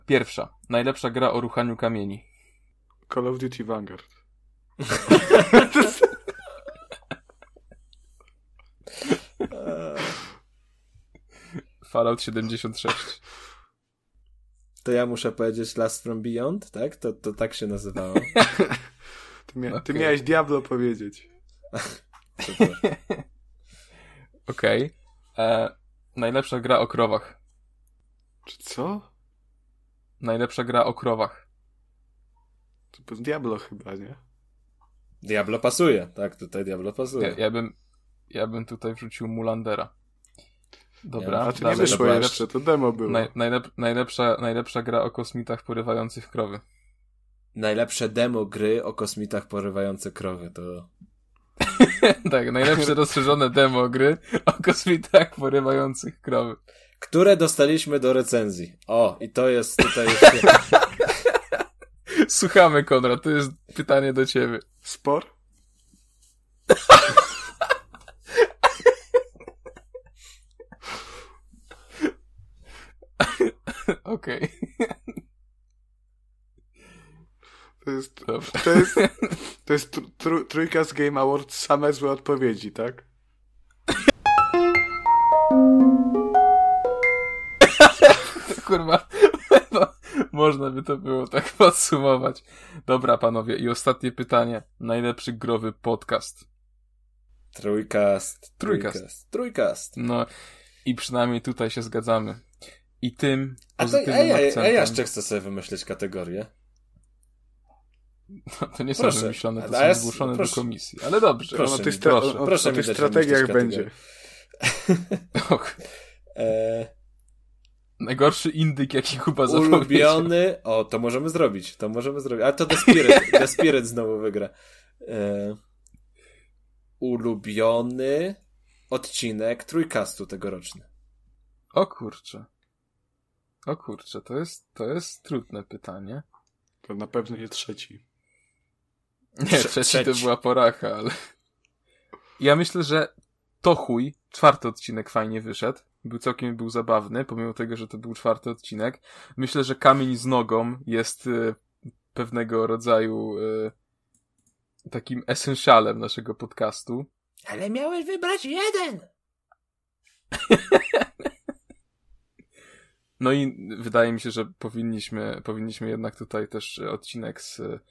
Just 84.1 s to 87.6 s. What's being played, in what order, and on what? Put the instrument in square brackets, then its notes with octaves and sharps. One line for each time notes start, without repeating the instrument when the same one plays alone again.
[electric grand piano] G#5
E6
F4
C7
[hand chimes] A#5
D#5
C4
B3
G#4
F#5
B4
C7